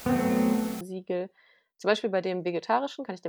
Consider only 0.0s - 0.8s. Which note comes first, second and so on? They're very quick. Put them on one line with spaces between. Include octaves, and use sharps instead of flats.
B3 C4 A3 F#3